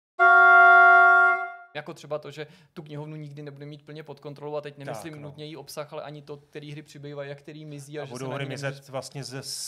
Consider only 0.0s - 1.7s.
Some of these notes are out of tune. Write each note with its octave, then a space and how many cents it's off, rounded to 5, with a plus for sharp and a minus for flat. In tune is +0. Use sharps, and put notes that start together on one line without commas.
F#4 +10 F5 +0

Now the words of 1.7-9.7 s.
Jako třeba to, že tu knihovnu nikdy nebudeme mít plně pod kontrolou a teď nemyslím tak, no. nutně její obsah, ale ani to, který hry přibývají a který mizí. A, a že budou hry mizet vlastně ze